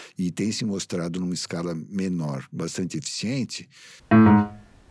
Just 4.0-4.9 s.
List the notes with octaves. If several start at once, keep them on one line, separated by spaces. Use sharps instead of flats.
A2
G#2